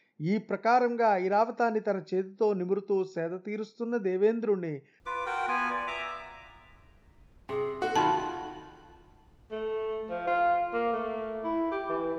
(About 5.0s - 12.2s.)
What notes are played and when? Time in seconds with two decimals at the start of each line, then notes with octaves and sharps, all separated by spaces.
5.06 F4 B4 D6
5.26 F#4 A#4 G5
5.48 B3 F4 G#5
5.71 D5
5.87 E5 A#5 D6
7.49 C3 G#4
7.82 F#4 A4
7.96 D#3 F4 A5 B5
9.51 A3
10.10 F3
10.27 F4
10.74 A#3
10.93 A3
11.44 E4
11.72 G4
11.89 E3